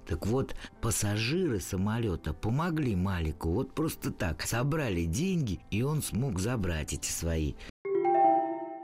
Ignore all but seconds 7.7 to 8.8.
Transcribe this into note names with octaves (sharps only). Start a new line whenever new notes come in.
G4
F4
G5
E5
E4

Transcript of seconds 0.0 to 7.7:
Так вот, пассажиры самолета помогли Малику вот просто так. Собрали деньги, и он смог забрать эти свои